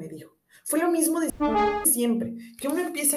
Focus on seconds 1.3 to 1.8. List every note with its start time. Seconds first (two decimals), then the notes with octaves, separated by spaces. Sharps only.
1.40 D4
1.47 A3
1.54 G#4